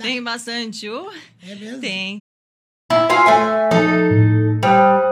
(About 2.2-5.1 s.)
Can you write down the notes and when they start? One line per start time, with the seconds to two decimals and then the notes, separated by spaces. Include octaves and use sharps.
2.90 E4
3.10 F4 G#5
3.26 A3 E5 G#5
3.71 F3 D#4 A4
4.10 A2
4.63 G3 C5 D#6 F#6